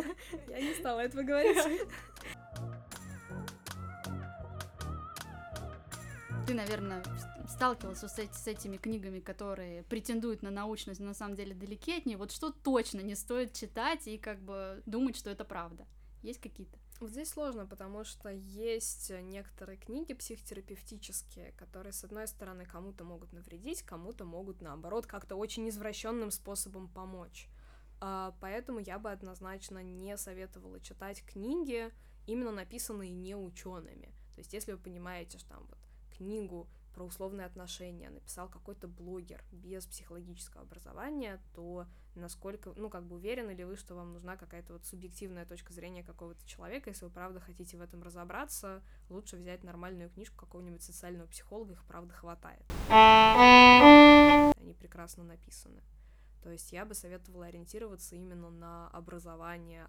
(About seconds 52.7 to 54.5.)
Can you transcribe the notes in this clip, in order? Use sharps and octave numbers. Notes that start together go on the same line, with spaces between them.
A3
B3
D4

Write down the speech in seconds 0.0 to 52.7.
Я не стала этого говорить. Ты, наверное, сталкивался с, эти, с этими книгами, которые претендуют на научность, но на самом деле далеки от нее. Вот что точно не стоит читать и как бы думать, что это правда? Есть какие-то? Вот здесь сложно, потому что есть некоторые книги психотерапевтические, которые, с одной стороны, кому-то могут навредить, кому-то могут, наоборот, как-то очень извращенным способом помочь. А, поэтому я бы однозначно не советовала читать книги, именно написанные не учеными. То есть, если вы понимаете, что там вот книгу про условные отношения написал какой-то блогер без психологического образования, то насколько, ну, как бы уверены ли вы, что вам нужна какая-то вот субъективная точка зрения какого-то человека, если вы правда хотите в этом разобраться, лучше взять нормальную книжку какого-нибудь социального психолога, их правда хватает,